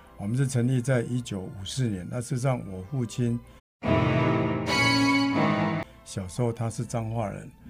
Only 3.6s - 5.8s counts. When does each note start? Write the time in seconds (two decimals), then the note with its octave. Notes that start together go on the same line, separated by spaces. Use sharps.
3.83 F2 A2 C3 D#3 E3
4.66 A#1 C#4 B5 C#7
5.32 G#2 D#3 E3